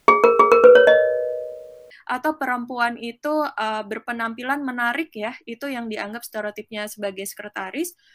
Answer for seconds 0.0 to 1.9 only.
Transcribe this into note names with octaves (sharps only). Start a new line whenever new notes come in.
G#4
A#4
G#4
A#4
B4
C#5
D#5